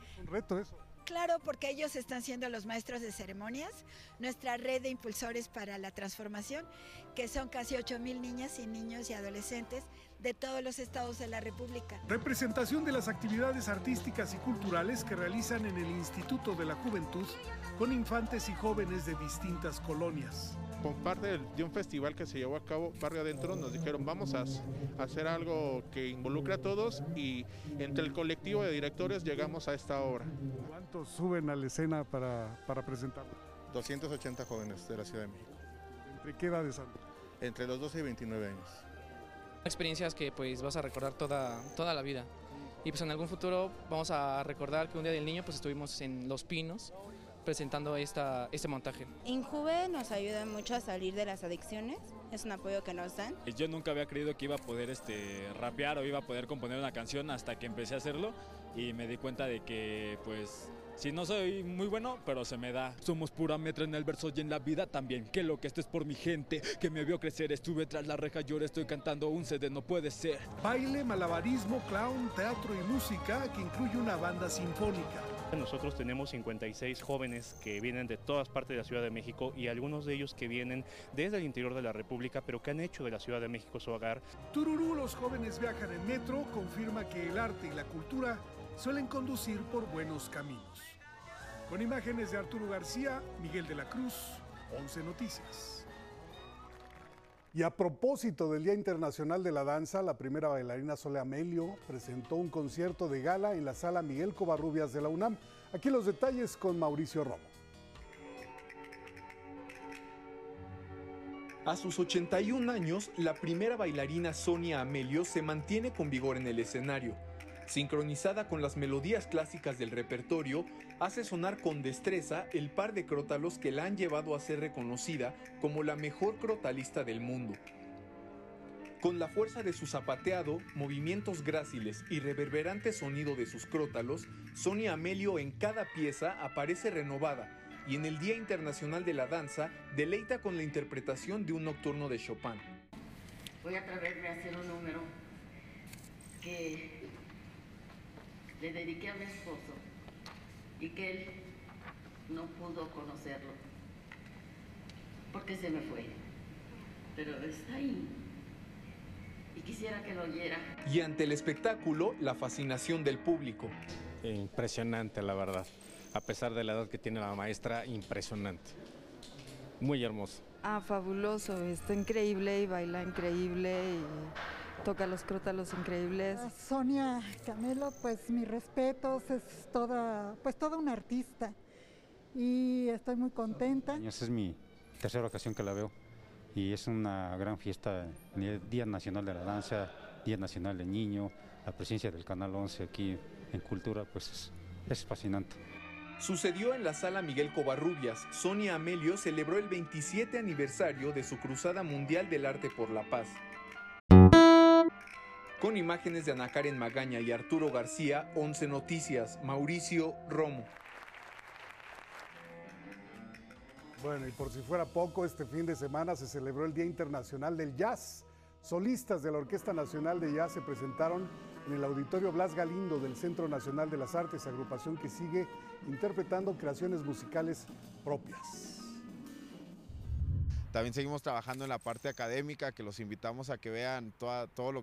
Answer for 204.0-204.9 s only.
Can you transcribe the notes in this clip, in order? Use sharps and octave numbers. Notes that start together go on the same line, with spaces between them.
F#2
E4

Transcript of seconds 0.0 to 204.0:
Un reto eso. Claro, porque ellos están siendo los maestros de ceremonias, nuestra red de impulsores para la transformación, que son casi 8 mil niñas y niños y adolescentes de todos los estados de la República. Representación de las actividades artísticas y culturales que realizan en el Instituto de la Juventud con infantes y jóvenes de distintas colonias. Con parte de un festival que se llevó a cabo Barrio Adentro, nos dijeron vamos a hacer algo que involucre a todos y entre el colectivo de directores llegamos a esta obra. ¿Cuántos suben a la escena para, para presentarlo? 280 jóvenes de la Ciudad de México. ¿Entre qué edades? Entre los 12 y 29 años. Experiencias que pues vas a recordar toda, toda la vida. Y pues en algún futuro vamos a recordar que un día del niño pues estuvimos en Los Pinos presentando esta, este montaje. Injuve nos ayuda mucho a salir de las adicciones, es un apoyo que nos dan. Yo nunca había creído que iba a poder este, rapear o iba a poder componer una canción hasta que empecé a hacerlo y me di cuenta de que pues si no soy muy bueno, pero se me da. Somos pura metra en el verso y en la vida también. Que lo que esto es por mi gente, que me vio crecer. Estuve tras la reja y ahora estoy cantando un CD, no puede ser. Baile, malabarismo, clown, teatro y música que incluye una banda sinfónica. Nosotros tenemos 56 jóvenes que vienen de todas partes de la Ciudad de México y algunos de ellos que vienen desde el interior de la República, pero que han hecho de la Ciudad de México su hogar. Tururú, los jóvenes viajan en metro, confirma que el arte y la cultura suelen conducir por buenos caminos. Con imágenes de Arturo García, Miguel de la Cruz, 11 Noticias. Y a propósito del Día Internacional de la Danza, la primera bailarina Sole Amelio presentó un concierto de gala en la sala Miguel Covarrubias de la UNAM. Aquí los detalles con Mauricio Romo. A sus 81 años, la primera bailarina Sonia Amelio se mantiene con vigor en el escenario. Sincronizada con las melodías clásicas del repertorio, hace sonar con destreza el par de crótalos que la han llevado a ser reconocida como la mejor crotalista del mundo. Con la fuerza de su zapateado, movimientos gráciles y reverberante sonido de sus crótalos, Sonia Amelio en cada pieza aparece renovada y en el Día Internacional de la Danza deleita con la interpretación de un nocturno de Chopin. Voy a atreverme a hacer un número que le dediqué a mi esposo y que él no pudo conocerlo porque se me fue. Pero está ahí y quisiera que lo oyera. Y ante el espectáculo, la fascinación del público. Impresionante, la verdad. A pesar de la edad que tiene la maestra, impresionante. Muy hermoso. Ah, fabuloso. Está increíble y baila increíble y toca los crótalos increíbles. Sonia Camelo, pues mis respetos, es toda, pues toda una artista y estoy muy contenta. Esa es mi tercera ocasión que la veo y es una gran fiesta, el Día Nacional de la Danza, Día Nacional del Niño, la presencia del Canal 11 aquí en Cultura, pues es, es fascinante. Sucedió en la sala Miguel Covarrubias. Sonia Amelio celebró el 27 aniversario de su Cruzada Mundial del Arte por la Paz.